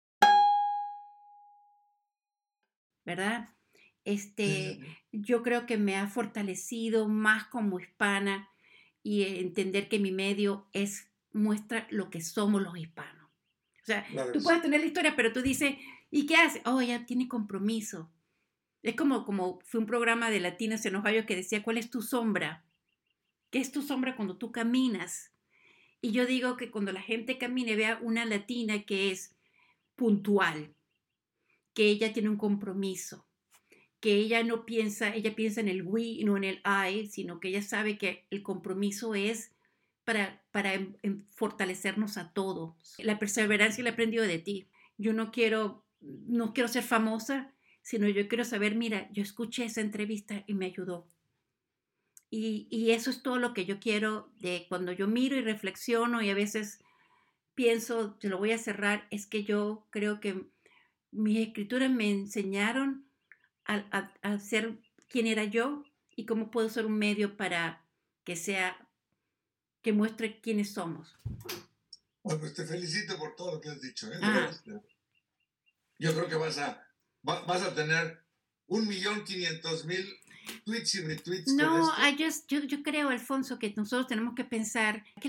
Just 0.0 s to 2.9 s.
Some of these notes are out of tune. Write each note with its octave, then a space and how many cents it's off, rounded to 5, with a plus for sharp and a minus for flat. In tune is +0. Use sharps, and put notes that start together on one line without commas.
G#5 -20